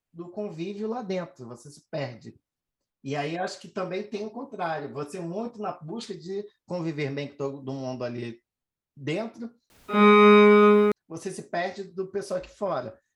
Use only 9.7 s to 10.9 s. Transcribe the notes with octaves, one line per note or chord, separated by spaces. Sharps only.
G#3 D#6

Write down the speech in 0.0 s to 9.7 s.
do convívio lá dentro, você se perde. E aí acho que também tem o contrário. Você muito na busca de conviver bem com todo mundo ali dentro,